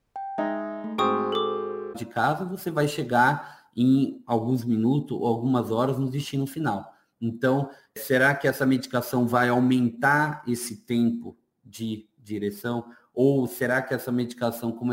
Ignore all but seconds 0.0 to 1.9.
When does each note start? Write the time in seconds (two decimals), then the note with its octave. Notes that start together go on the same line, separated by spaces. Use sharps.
0.16 G5
0.38 G#3 D#4 E5
0.84 A3
0.98 G#2 C4 F#4 G#4 G5 C#6 D#6
1.32 A4 D6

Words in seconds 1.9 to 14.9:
de casa, você vai chegar em alguns minutos ou algumas horas no destino final. Então, será que essa medicação vai aumentar esse tempo de direção Ou será que essa medicação, como